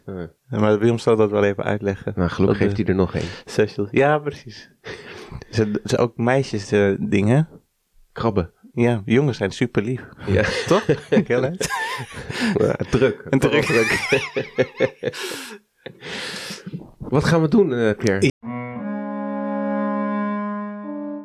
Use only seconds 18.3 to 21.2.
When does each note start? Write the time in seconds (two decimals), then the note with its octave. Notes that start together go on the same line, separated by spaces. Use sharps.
18.43 B2
18.79 G#3 C#4
20.84 D4